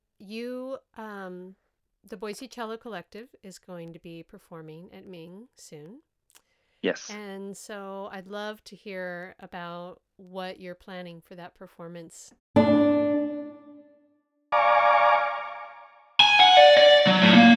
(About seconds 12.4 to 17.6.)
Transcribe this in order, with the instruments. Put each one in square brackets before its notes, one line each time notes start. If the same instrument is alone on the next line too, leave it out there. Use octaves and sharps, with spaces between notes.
[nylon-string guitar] D4
[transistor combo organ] D5 F5 G#5 A#5 C#6 D6
[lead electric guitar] G#5
F#5
D5
D5
F#3
A2
A#3